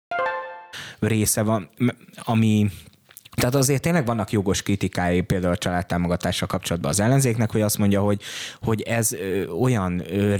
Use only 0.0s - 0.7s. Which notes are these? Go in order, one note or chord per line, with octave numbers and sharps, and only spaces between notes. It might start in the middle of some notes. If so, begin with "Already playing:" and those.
F5
C5
A5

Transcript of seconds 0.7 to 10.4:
része van, ami tehát azért tényleg vannak jogos kritikái például a családtámogatással kapcsolatban az ellenzéknek, hogy azt mondja, hogy, hogy ez olyan